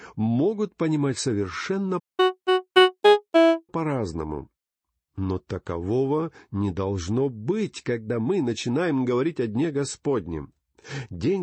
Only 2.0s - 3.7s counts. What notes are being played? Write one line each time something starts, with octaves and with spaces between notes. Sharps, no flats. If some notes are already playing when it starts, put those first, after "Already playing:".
F#4
F#4
F#4
G#4
E4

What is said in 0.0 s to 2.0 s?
могут понимать совершенно